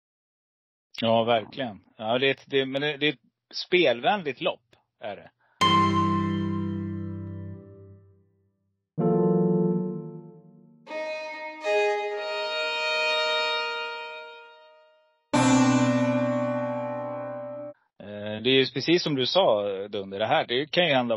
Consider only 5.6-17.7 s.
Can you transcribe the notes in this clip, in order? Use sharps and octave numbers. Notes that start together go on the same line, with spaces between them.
G2 E3 G3 C6
D#3 E3 F#3 A#3 F4 A4
D#4
G#4 D#5
A#4 D#5
B2 C4 D4